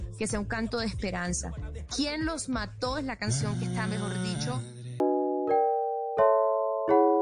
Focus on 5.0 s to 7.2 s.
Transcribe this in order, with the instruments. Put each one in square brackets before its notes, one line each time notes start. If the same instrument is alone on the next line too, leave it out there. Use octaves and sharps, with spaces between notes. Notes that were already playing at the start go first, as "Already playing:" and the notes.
Already playing: [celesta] D4 F#4 B4 D#5 G#5
A#4 D5 G5
A4 C#5 E5 A5 C6
E4 G#4 C#5 F#5 B5